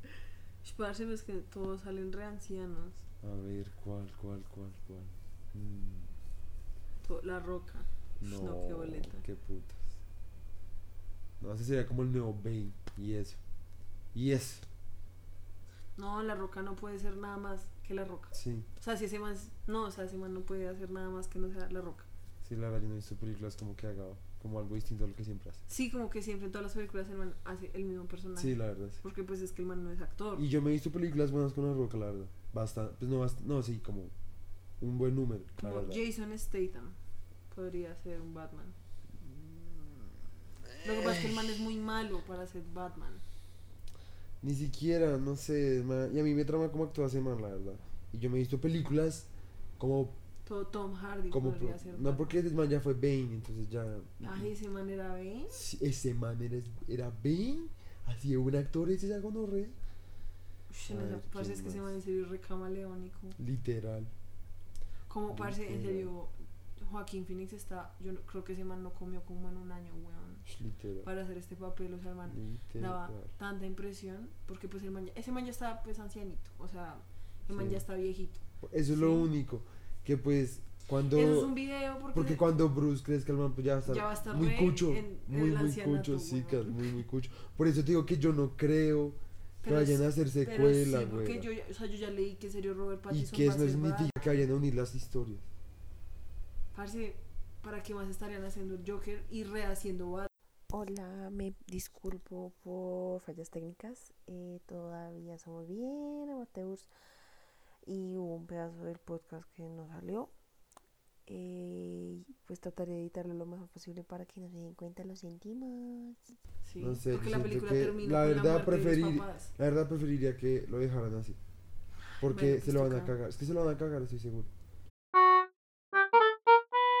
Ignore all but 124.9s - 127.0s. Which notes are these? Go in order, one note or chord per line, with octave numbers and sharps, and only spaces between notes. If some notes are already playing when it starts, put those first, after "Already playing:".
F#4
G4
A#4
A4
A#4
B4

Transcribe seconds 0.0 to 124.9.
Sh, Parce, pues que todos salen re ancianos. A ver, ¿cuál, cuál, cuál, cuál? Mm, La Roca. no, No, qué boleta. qué putas. No, ese sería como el nuevo Bane. Y eso. Y eso. No, La Roca no puede ser nada más que La Roca. Sí. O sea, si ese man... No, o sea, ese man no puede hacer nada más que no sea La Roca. Sí, la verdad yo no he visto películas como que haga como algo distinto a lo que siempre hace. Sí, como que siempre en todas las películas el man hace el mismo personaje. Sí, la verdad. sí. Porque pues es que el man no es actor. Y yo me he visto películas buenas con la roca, la verdad. Bastante. Pues no, bast- no, sí, como un buen número, la Como verdad. Jason Statham podría ser un Batman. Lo que pasa es que el man es muy malo para ser Batman. Ni siquiera, no sé, ma- y a mí me trama como actúa ese man, la verdad. Y yo me he visto películas como, Todo Tom Hardy como pro- ser no porque ese man ya fue Bane, entonces ya Ay, ese man era Bane. Sí, ese man era, era Bane, así un actor ese ya Ush, ver, parce, ¿quién es que ese man en serio es re literal. Como parce, en serio, Joaquín Phoenix está. Yo no- creo que ese man no comió como en un año, weón. Literal. Para hacer este papel, o sea, el man daba literal. tanta impresión. Porque pues el man ya- ese man ya está pues ancianito. O sea, el man Sí. ya está viejito. Eso es lo único, que pues cuando... Eso es un video porque. Porque cuando Bruce crees que el man pues ya va a estar, Ya va a estar muy cucho, en- en muy el muy cucho, sí, cas- muy muy cucho. Por eso te digo que yo no creo que vayan a hacer secuela, sí, porque yo, o sea, yo ya leí que en serio Robert Y Pattinson que va a eso no significa que vayan a unir las historias. Parce, ¿para qué más estarían haciendo el Joker y rehaciendo Batman? Hola, me disculpo por fallas técnicas. eh, todavía somos bien amateurs y hubo un pedazo del podcast que no salió. Eh, pues trataré de editarlo lo mejor posible para que no se den cuenta los sentimos. Sí, No sé, porque la película que termina la con verdad la de los preferir- papás. La verdad preferiría que lo dejaran así. Porque Bueno, se pues lo van a cagar. Es que se lo van a cagar, estoy seguro.